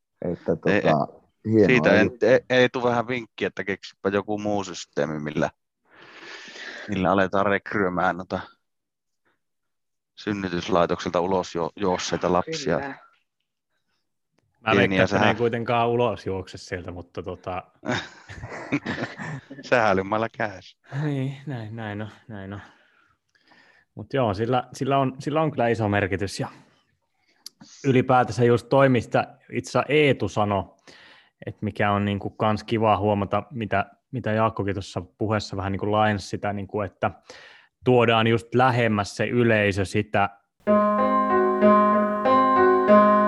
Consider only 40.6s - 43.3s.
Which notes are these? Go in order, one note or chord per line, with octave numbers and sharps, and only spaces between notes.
G#3
C4
F#4
G#3
G#3
C4
F#4
G#3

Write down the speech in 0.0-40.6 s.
Että, tuota, ei, hienoa. Siitä ei, ei, ei tule vähän vinkki, että keksipä joku muu systeemi, millä, millä aletaan rekryymään noita synnytyslaitokselta ulos jo, juosseita lapsia. Kyllä. Mä veikkaan, että sähä... ei kuitenkaan ulos juokse sieltä, mutta tota... Sähälymällä käs. Niin, näin, näin on, näin on. Mutta joo, sillä, sillä, on, sillä on kyllä iso merkitys ja ylipäätänsä just toimista itse Eetu sanoi, että mikä on niin kuin kans kiva huomata, mitä, mitä Jaakkokin tuossa puheessa vähän niin kuin lainasi sitä, niin kuin, että tuodaan just lähemmäs se yleisö sitä,